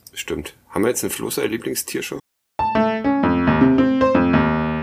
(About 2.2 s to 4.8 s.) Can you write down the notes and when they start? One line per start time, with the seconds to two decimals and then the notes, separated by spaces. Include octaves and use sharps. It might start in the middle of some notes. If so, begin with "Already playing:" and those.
2.59 A5
2.75 A3
3.04 C#4
3.23 F2
3.47 D#2
3.61 C3
3.78 C4
4.01 C5
4.15 F2
4.33 D#2